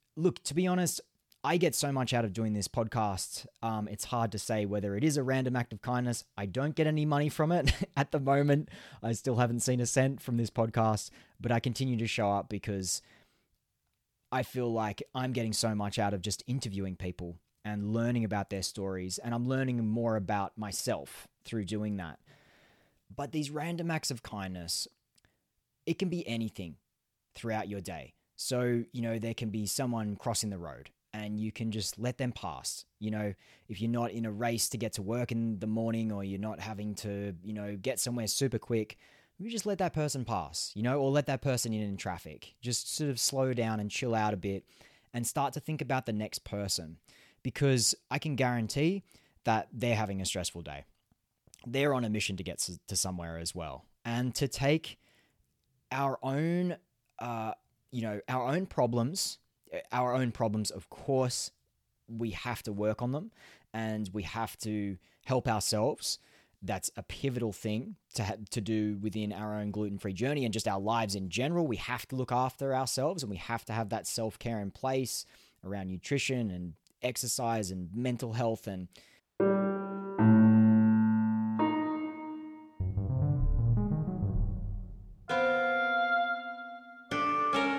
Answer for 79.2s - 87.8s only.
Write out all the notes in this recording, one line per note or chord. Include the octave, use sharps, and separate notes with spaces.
G3
A2
D#4
F#2
G2
C3
D3
D1
A#2
G#3
D#3
F#3
G2
D#1
B3 C4 F5
D4 G4 A4 D5
C#4 A4 A#4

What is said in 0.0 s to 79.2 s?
look, to be honest, I get so much out of doing this podcast. Um, it's hard to say whether it is a random act of kindness. I don't get any money from it at the moment. I still haven't seen a cent from this podcast, but I continue to show up because I feel like I'm getting so much out of just interviewing people and learning about their stories. And I'm learning more about myself through doing that. But these random acts of kindness, it can be anything throughout your day. So, you know, there can be someone crossing the road and you can just let them pass. You know, if you're not in a race to get to work in the morning or you're not having to, you know, get somewhere super quick, you just let that person pass, you know, or let that person in in traffic. Just sort of slow down and chill out a bit and start to think about the next person because I can guarantee that they're having a stressful day. They're on a mission to get to somewhere as well. And to take our own, uh, you know, our own problems our own problems, of course, we have to work on them and we have to help ourselves. That's a pivotal thing to ha- to do within our own gluten free journey and just our lives in general. We have to look after ourselves and we have to have that self care in place around nutrition and exercise and mental health and